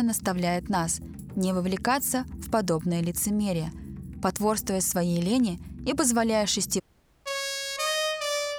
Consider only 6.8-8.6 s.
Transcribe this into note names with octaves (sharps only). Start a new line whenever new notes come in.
C#5
D#5
D5